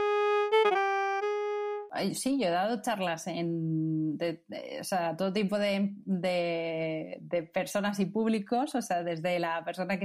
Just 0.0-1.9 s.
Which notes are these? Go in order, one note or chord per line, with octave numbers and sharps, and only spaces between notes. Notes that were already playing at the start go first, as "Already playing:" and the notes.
Already playing: G#4
A4
G#4
F#4
G4
G#4